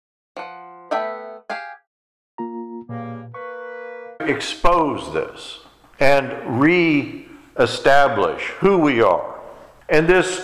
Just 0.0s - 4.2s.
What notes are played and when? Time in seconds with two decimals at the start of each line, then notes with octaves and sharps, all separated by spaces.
0.37 F3 F#5
0.91 A3 B3 E5 G5 B5
1.50 G4 G#4 F5 G#5
2.38 A#3 F4 A#5
2.89 G2 A#2 C#3 A#3
3.34 A#3 B4 C#6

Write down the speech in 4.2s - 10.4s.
expose this and re establish who we are. And this